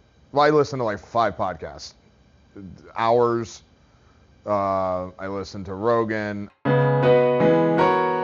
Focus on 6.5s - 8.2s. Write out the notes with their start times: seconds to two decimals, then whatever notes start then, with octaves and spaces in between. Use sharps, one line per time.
6.65 C#3 G#3 B3
7.03 B3 F#4 B4 D#5
7.40 E3 G#3 B3
7.77 B3 F#4 A#4 C#5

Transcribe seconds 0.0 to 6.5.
Well, I listen to like five podcasts. Hours. Uh, I listen to Rogan.